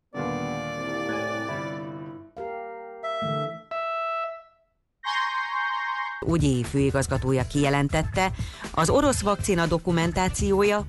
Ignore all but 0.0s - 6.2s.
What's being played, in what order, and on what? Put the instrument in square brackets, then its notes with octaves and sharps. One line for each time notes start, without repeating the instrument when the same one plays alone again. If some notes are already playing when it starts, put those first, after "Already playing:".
[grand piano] D#2 A#2 D3 [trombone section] G3 B3 [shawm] D5
[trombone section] C2
[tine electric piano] A2 G#5 [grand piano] F#6 G#6
[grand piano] G1 C3 G3 [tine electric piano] E4
[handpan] G4 A#4 F5
[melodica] E5
[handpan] D3 E3 A3
[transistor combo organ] E5
[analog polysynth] G#5 A#5 C6 C#6 G6 A#6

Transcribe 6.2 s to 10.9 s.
OGI főigazgatója kijelentette, az orosz vakcina dokumentációja